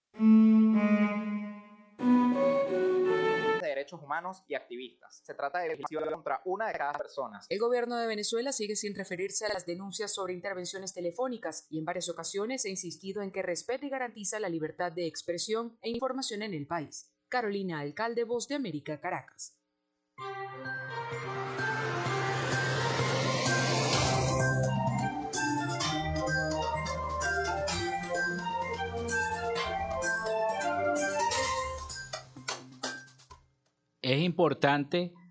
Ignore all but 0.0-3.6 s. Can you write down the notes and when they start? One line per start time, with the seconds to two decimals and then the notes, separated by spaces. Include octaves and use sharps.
0.16 A3
0.74 G#3
2.01 B3
2.36 C#5
2.70 F#4
3.08 A4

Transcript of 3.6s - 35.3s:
de derechos humanos y activistas. Se trata de vigilancia contra una de cada persona. El gobierno de Venezuela sigue sin referirse a las denuncias sobre intervención intervenciones telefónicas y en varias ocasiones ha insistido en que respeta y garantiza la libertad de expresión e información en el país. Carolina Alcalde, Voz de América, Caracas. Es importante